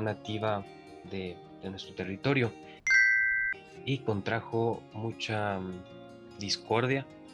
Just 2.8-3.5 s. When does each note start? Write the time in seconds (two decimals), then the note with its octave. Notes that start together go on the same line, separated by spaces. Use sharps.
2.87 C7
2.90 G6
2.94 B6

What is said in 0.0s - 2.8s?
nativa de, nuestro territorio